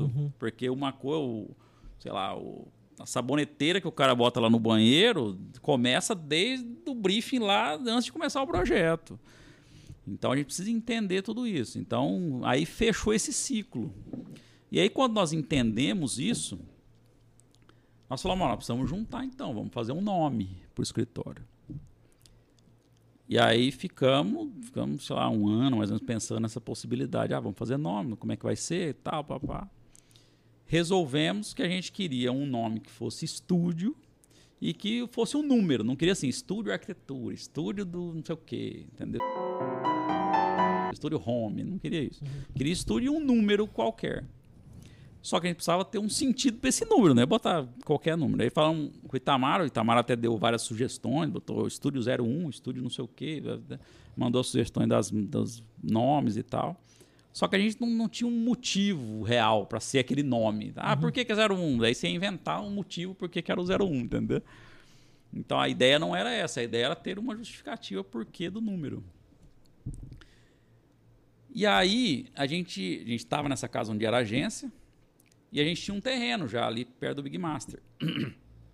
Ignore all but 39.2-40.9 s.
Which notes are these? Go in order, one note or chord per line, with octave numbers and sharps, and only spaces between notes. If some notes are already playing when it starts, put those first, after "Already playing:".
Already playing: A3 C4 B5
F#3
C3
D#3 B5
F#2 G5
F#3 A5
F#2 B5